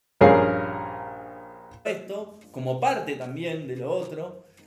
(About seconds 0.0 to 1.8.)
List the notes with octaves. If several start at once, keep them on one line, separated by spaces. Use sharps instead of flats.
A#1 G2 C#4 G#4 A#4 F5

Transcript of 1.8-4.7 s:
esto, como parte también de lo otro.